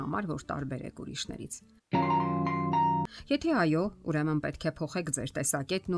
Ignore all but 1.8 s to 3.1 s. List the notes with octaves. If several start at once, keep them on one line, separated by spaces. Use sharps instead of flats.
F#2 D#3 F#3 C#4 F4 A#5
C6
A#5
C6
C6
A#5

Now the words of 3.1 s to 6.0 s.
Եթե այո, ուրեմն պետք է փոխեք ձեր տեսակետն